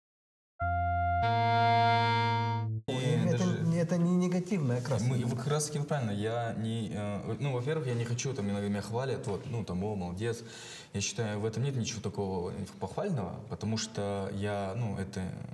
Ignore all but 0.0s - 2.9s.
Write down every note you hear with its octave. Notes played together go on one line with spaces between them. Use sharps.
F2 F5
A2 A#3